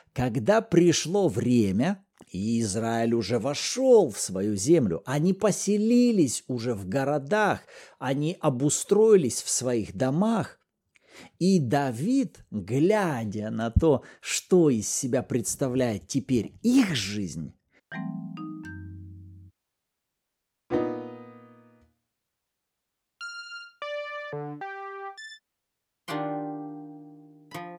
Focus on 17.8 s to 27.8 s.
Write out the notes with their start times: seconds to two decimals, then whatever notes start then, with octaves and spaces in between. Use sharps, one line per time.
17.92 E3 F#3 G3 A3 C4
18.37 D#4
18.64 F#2 G6
20.70 A#2 B3 D#4
23.21 F6
23.82 D5
24.33 D3
24.61 G4
25.18 A6
26.08 D#3 D4 F4 G4 F#5 C6
27.51 F3 B5